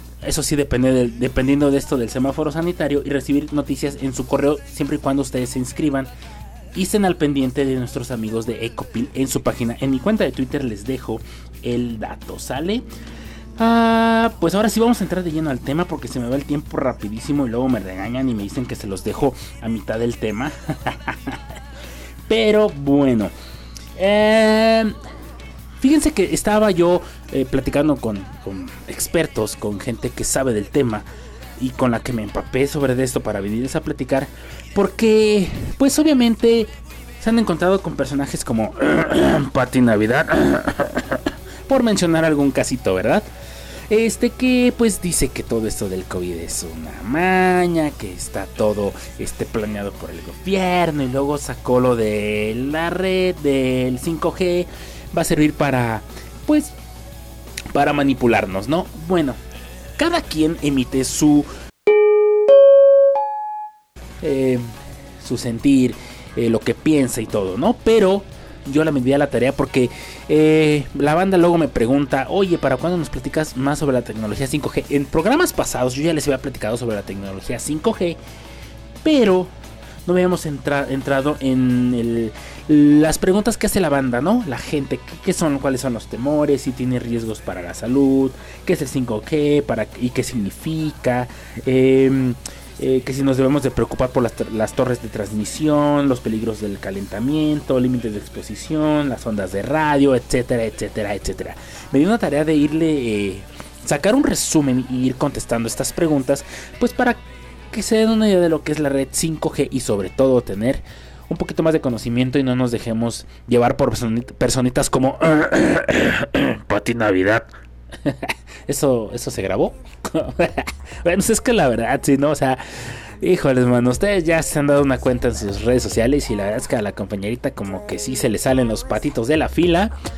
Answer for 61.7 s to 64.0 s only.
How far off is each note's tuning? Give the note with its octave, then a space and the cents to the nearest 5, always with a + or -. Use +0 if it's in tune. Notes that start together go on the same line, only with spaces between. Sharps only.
G#4 +20
C#5 -5
G#5 +35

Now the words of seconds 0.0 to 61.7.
Eso sí, depende del, dependiendo de esto del semáforo sanitario y recibir noticias en su correo siempre y cuando ustedes se inscriban. Y estén al pendiente de nuestros amigos de Ecopil en su página. En mi cuenta de Twitter les dejo el dato, ¿sale? Ah, pues ahora sí vamos a entrar de lleno al tema porque se me va el tiempo rapidísimo y luego me regañan y me dicen que se los dejo a mitad del tema. Pero bueno. Eh, fíjense que estaba yo eh, platicando con, con, expertos, con gente que sabe del tema y con la que me empapé sobre esto para venirles a platicar. Porque, pues obviamente, se han encontrado con personajes como Pati Navidad, por mencionar algún casito, ¿verdad? Este que pues dice que todo esto del COVID es una maña, que está todo este planeado por el gobierno y luego sacó lo de la red del 5G va a servir para pues para manipularnos, ¿no? Bueno, cada quien emite su